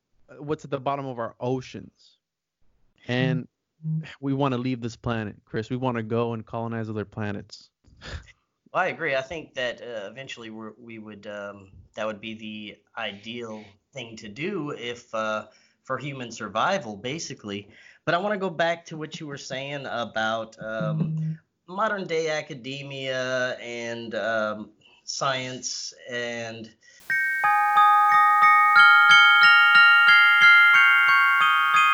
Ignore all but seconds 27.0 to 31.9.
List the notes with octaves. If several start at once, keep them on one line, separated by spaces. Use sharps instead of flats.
G6 A#6 C#7
G#5 D#6 G#6
G#5 D#6 G#6
D#6 A#6 C#7
D#6 A#6 C#7
F6 G#6 C#7 G7
F6 G#6 C#7 G7
F6 A#6 F7
F6 A#6 F7
F6 G#6 C7 G7
F6 G#6 C7 G7
C#6 G6 C#7 F7
C#6 G6 C#7 F7
D#6 G#6 C7 D#7 G7
D#6 G#6 C7 D#7 G7